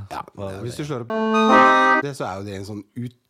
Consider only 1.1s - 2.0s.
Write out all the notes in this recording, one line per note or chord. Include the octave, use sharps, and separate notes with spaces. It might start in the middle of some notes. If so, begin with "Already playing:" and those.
Already playing: A3
D#6
C4 D#4 G4
D#6